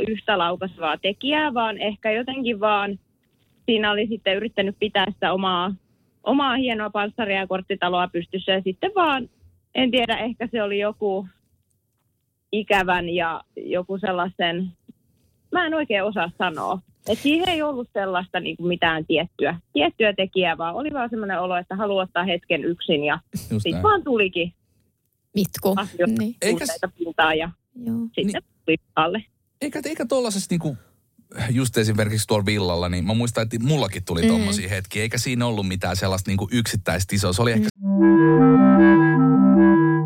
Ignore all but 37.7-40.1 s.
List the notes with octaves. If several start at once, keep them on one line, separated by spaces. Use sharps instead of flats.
G3
E4
D#3
C4
G3
E4
D#3
C4
G3
E4
D#3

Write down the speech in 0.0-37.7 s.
yhtä laukasvaa tekijää, vaan ehkä jotenkin vaan siinä oli sitten yrittänyt pitää sitä omaa, omaa hienoa panssaria ja korttitaloa pystyssä ja sitten vaan, en tiedä, ehkä se oli joku ikävän ja joku sellaisen, mä en oikein osaa sanoa. Et siihen ei ollut sellaista niin kuin mitään tiettyä, tiettyä tekijää, vaan oli vaan semmoinen olo, että haluaa ottaa hetken yksin ja sitten vaan tulikin Itku. asioita Niin. Eikä- pintaan ja Joo. sitten tuli alle. Eikä, eikä tuollaisessa niinku, just esimerkiksi tuolla villalla, niin mä muistan, että mullakin tuli mm. tommosia hetkiä. Eikä siinä ollut mitään sellaista niinku yksittäistä isoa. Se oli ehkä